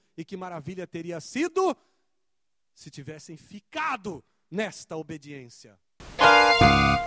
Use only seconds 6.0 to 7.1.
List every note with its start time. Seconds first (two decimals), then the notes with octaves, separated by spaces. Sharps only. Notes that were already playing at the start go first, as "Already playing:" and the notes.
6.21 D4 A#4 B4 F5 G#5 C6
6.61 C#2 G#2 F#5 D6 D#6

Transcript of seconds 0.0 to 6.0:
E que maravilha teria sido se tivessem ficado nesta obediência,